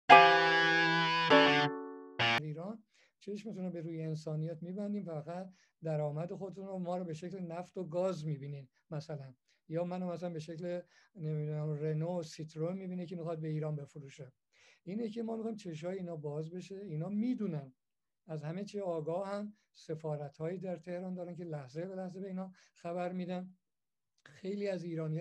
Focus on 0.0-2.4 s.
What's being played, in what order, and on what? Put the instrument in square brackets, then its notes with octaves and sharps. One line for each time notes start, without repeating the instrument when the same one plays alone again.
[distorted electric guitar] E3 [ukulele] G4 C5 F5 G#5
[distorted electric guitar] E3 [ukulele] C#4 F#4 A4 D5
[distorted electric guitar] D3
A#2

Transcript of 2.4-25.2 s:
ایران چشمتون رو به روی انسانیت میبندیم فقط درآمد خودتون رو ما رو به شکل نفت و گاز می‌بینین مثلا. یا منو مثلا به شکل نمی‌دونم رنو سیترو می‌بینه که می‌خواد به ایران بفروشه. اینه که ما می‌خوایم چشای اینا باز بشه. اینا می‌دونن از همه چی آگاه هم سفارت هایی در تهران دارن که لحظه به لحظه به اینا خبر میدن. خیلی از ایرانی